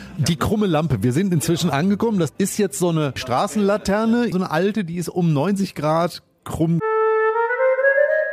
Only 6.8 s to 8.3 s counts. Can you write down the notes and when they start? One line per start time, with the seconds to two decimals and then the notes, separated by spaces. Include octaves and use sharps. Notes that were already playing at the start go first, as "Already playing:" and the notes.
Already playing: A4
7.32 A#4
7.48 B4
7.57 C5
7.77 C5
7.82 C#5
7.95 D5
8.07 D#5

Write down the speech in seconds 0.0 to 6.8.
Die krumme Lampe. Wir sind inzwischen angekommen. Das ist jetzt so eine Straßenlaterne, so eine alte, die ist um 90 Grad krumm